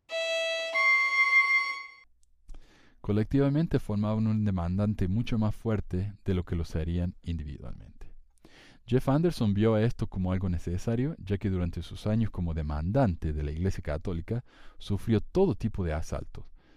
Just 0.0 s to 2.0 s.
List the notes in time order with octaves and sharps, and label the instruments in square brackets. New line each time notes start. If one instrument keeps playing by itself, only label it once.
[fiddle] E5
[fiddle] C#6 [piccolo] C7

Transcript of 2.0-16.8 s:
Colectivamente formaban un demandante mucho más fuerte de lo que lo serían individualmente. Jeff Anderson vio a esto como algo necesario, ya que durante sus años como demandante de la Iglesia Católica sufrió todo tipo de asaltos,